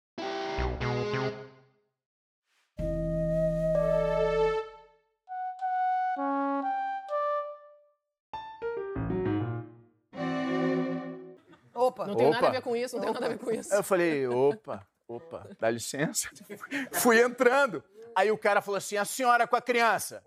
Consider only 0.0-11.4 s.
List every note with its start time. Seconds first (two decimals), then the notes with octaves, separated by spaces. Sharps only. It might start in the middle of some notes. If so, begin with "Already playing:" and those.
0.18 E4 G4
0.58 B1
0.81 B2 G#3
1.13 C3
2.79 F1 E3 D#5
3.75 A4 D5
5.30 F#5
5.62 F#5
6.17 C#4
6.63 G5
7.10 D5
8.33 A5
8.62 A#4
8.77 G4
8.95 A1
9.10 F#3
9.25 G#2
9.40 A#2
10.14 E3 C4 F#4 D5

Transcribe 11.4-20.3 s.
Opa. Não tem nada Opa. a ver com isso, não tem nada a ver com isso. Aí eu falei, opa. Opa, dá licença. Fui entrando. Aí o cara falou assim: a senhora com a criança.